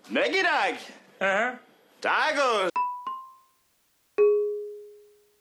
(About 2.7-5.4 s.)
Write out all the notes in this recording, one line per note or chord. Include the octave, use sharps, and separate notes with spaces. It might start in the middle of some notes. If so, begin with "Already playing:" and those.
B5
C6
G#4